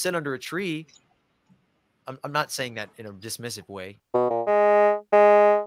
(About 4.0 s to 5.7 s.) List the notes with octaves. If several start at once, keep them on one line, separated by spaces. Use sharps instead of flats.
B2
A#2
G#3
G#3